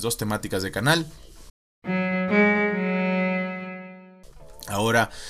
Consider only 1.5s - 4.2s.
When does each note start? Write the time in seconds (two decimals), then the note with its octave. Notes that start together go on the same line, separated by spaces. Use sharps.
1.85 F#3
2.29 G#3
2.72 F#3